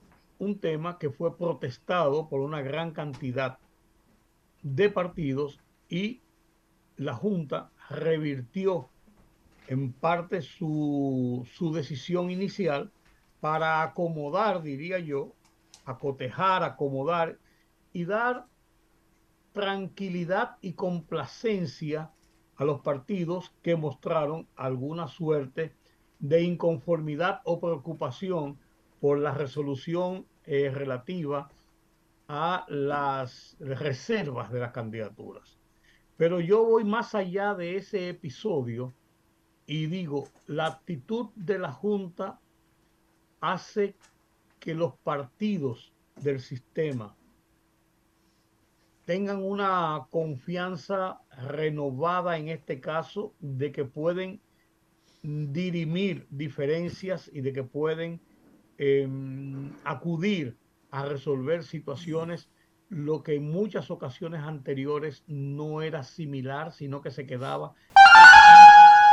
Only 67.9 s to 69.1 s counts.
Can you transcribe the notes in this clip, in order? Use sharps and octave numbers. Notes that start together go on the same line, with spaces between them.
G5
F6
A5
F#6
G#5